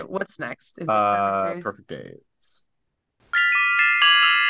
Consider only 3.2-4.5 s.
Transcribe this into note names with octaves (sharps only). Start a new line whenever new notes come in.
F6 A6 B6 F7
D6 D#7
A6 C7 E7
D6 G#6 C7 F7 F#7
E6 F7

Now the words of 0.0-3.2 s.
What's next? Is it Uh, perfect days? perfect days.